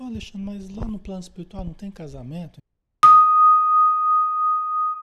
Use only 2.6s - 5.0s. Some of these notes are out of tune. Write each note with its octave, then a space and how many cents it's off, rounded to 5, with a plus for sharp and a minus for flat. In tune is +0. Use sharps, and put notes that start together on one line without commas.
D#6 +0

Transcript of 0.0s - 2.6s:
Alexandre, mas lá no plano espiritual não tem casamento,